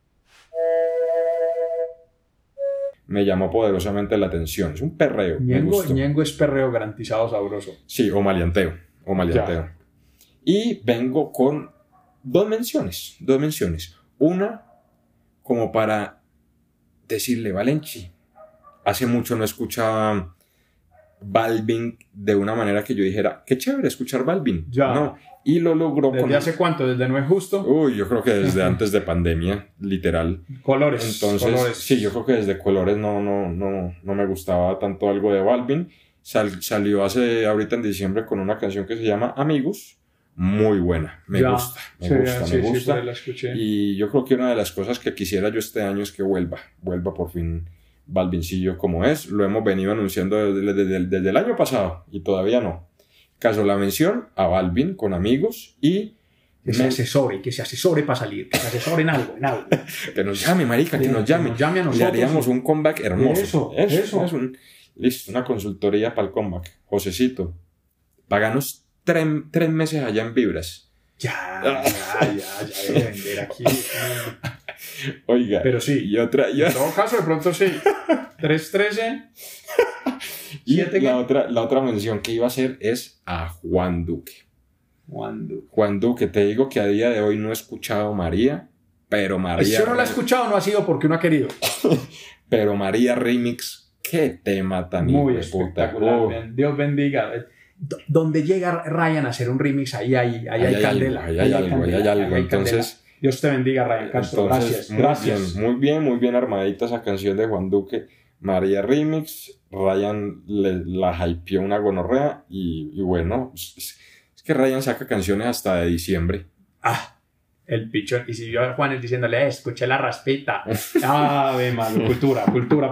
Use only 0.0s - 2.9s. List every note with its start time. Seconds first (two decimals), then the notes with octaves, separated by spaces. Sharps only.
0.54 B4 E5
2.58 C#5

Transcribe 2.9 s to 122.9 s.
me llamó poderosamente la atención. Es un perreo, me Ñengo, gustó. Ñengo es perreo garantizado sabroso. Sí, o maleanteo, o maleanteo. Y vengo con dos menciones, dos menciones. Una, como para decirle, Valenchi, hace mucho no escuchaba Balvin de una manera que yo dijera, qué chévere escuchar Balvin. Ya. No. Y lo logró ¿Desde con... hace cuánto? ¿Desde No es Justo? Uy, yo creo que desde antes de pandemia, literal. Colores. Entonces, colores. sí, yo creo que desde Colores no, no, no, no me gustaba tanto algo de Balvin. Sal- salió hace, ahorita en diciembre con una canción que se llama Amigos. Muy buena. Me Ya. gusta, me Sí, gusta, sí, me sí, gusta. la. Y yo creo que una de las cosas que quisiera yo este año es que vuelva, vuelva por fin Balvincillo como es. Lo hemos venido anunciando desde, desde- desde el año pasado y todavía no. Caso la mención a Balvin con amigos y Que se asesore, que se asesore para salir, que se asesore en algo, en algo. que nos llame, marica, que Que nos llame. nos llame a Le nosotros. haríamos un comeback hermoso. Eso, eso. es un, listo, una consultoría para el comeback. Josecito, paganos tre- tres meses allá en Vibras. Ya, ya, ya, ya vender aquí. Oiga, Pero sí. y otra, y En todo caso, de pronto sí. 313. Y la otra, la otra mención que iba a hacer es a Juan Duque. ¿Cuándo? Juan Duque, te digo que a día de hoy no he escuchado María, pero María. Si uno la ha escuchado, no ha sido porque uno ha querido. Pero María Remix, qué tema tan Muy espectacular. Oh. Dios bendiga. D- Donde llega Ryan a hacer un remix, ahí hay, ahí hay, ahí hay candela. algo, ahí hay algo, ahí hay candela, algo. hay candela. Entonces, Dios te bendiga, Ryan Castro. entonces gracias, muy gracias. bien, muy bien, muy bien armadita esa canción de Juan Duque. María Remix, Ryan le, la hypeó una gonorrea y, y bueno, es, es que Ryan saca canciones hasta de diciembre. Ah, el pichón. Y si yo a Juanes diciéndole, eh, escuché la raspita. Ave malo, cultura, cultura